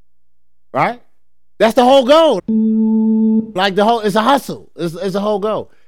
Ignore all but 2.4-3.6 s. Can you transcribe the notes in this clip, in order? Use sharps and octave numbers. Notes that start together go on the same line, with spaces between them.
A3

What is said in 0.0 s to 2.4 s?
Right? That's the whole goal.